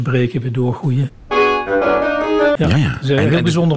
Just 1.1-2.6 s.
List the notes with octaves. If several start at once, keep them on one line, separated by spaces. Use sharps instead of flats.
B3 D4 F#4 G#4
G2
F#2 A2 B3 C#4 D4
A#3 D4 D#4
D#4 G#4
D4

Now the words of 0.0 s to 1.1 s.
breken, weer doorgroeien.